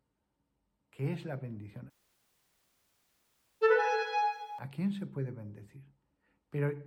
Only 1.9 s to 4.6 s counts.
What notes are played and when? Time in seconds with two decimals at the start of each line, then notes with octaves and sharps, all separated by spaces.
3.61 A4
3.69 B4
3.77 G#5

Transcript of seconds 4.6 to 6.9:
¿A quién se puede bendecir? Pero